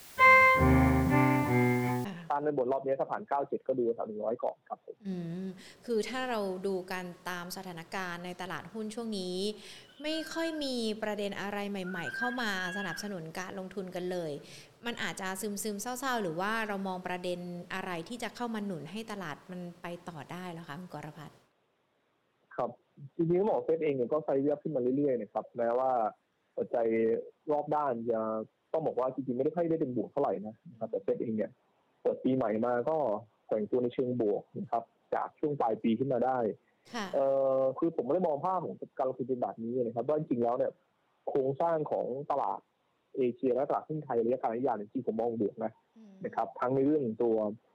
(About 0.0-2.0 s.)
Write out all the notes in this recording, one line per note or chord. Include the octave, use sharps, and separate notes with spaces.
C5
D#2 C3
C3 D4
B2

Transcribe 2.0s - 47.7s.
ตามในบนรอบนี้ถ้าผ่าน 97 ก็ดูแถว100 ก่อนครับผมอืม คือถ้าเราดูกันตามสถานการณ์ในตลาดหุ้นช่วงนี้ไม่ค่อยมีประเด็นอะไรใหม่ ๆ เข้ามาสนับสนุนการลงทุนกันเลยมันอาจจะซึมซึมเศร้าๆ หรือว่าเรามองประเด็นอะไรที่จะเข้ามาหนุนให้ตลาดมันไปต่อได้แล้วคะคุณกรพัฒน์ครับจริงๆต้องบอกเซตเองเนี่ยก็ไซด์เวียขึ้นมาเรื่อยๆนะครับแม้ว่าปัจจัยรอบด้านจะต้องบอกว่าจริงๆไม่ได้ค่อยได้เป็นบวกเท่าไหร่นะครับแต่เซตเองเนี่ยเปิดปีใหม่มาก็แกว่งตัวในเชิงบวกนะครับจากช่วงปลายปีขึ้นมาได้ค่ะเอ่อคือผมไม่ได้มองภาพของการลงทุนเป็นแบบนี้นะครับว่าจริงๆแล้วเนี่ยโครงสร้างของตลาดเอเชียและตลาดหุ้นไทยระยะกลางระยะยาวเนี่ยจริงๆผมมองบวกนะอืมนะครับ ทั้งในเรื่องของตัว